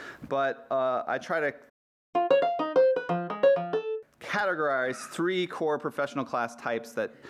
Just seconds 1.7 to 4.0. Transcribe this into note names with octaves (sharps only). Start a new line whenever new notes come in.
F4
C#5
F5
D#4
C5
B4
F3
G#3
C#5
F3
A4